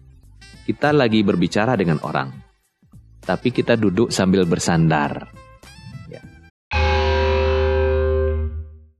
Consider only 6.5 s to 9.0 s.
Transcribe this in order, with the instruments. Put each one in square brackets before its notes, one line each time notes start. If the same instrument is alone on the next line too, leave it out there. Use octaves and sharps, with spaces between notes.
[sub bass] D#2 [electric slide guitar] G4 C5 G#5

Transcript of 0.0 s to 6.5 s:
kita lagi berbicara dengan orang, tapi kita duduk sambil bersandar, ya,